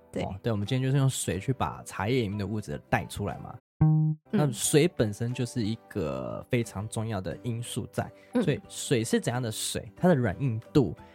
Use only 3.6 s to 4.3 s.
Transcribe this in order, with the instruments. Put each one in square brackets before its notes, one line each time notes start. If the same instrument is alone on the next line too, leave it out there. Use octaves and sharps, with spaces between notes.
[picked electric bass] D#3